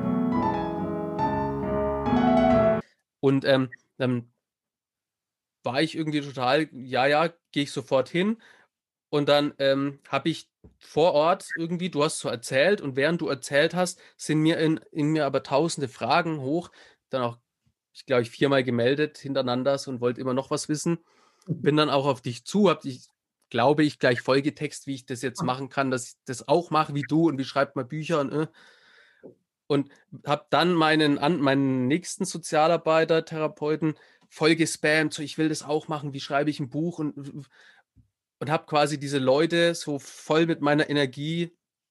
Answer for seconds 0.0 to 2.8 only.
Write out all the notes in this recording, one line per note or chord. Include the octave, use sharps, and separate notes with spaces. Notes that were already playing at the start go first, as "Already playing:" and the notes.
Already playing: E2 B2 F#3 A3
F#2 E3 G#3 B5
A5
G#5
F#2 E3 G#3
C#2 C#3 G#3 A5
C#2 C#3 G#3
E2 B2 A3 G#5
F#5
E5
F#5
E2 B2 A3 E5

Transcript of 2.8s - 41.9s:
Und ähm, dann war ich irgendwie total, ja, ja, gehe ich sofort hin. Und dann ähm, habe ich vor Ort irgendwie, du hast so erzählt und während du erzählt hast, sind mir in, in mir aber tausende Fragen hoch. Dann auch, ich glaube, ich viermal gemeldet hintereinander und wollte immer noch was wissen. Bin dann auch auf dich zu, habe dich glaube ich, gleich Folgetext, wie ich das jetzt machen kann, dass ich das auch mache wie du und wie schreibt man Bücher und äh. und habe dann meinen an, meinen nächsten Sozialarbeiter, Therapeuten voll gespammt, so ich will das auch machen, wie schreibe ich ein Buch und und habe quasi diese Leute so voll mit meiner Energie